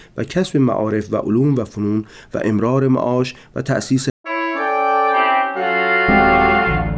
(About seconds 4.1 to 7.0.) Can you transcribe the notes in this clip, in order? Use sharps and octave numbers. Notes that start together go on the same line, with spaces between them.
E4 C#5
C#4 A4 D5 G5
C4 E4 G4
F#3 F4 F#4 A4 F5
D#1 G#3 C4 G4
A1 D2